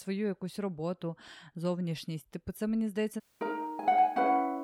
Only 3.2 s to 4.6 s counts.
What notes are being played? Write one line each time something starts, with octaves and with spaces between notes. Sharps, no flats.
D#4 A#4 A#5
G#5
F#5
G#5
C#4 E4 B4 F#5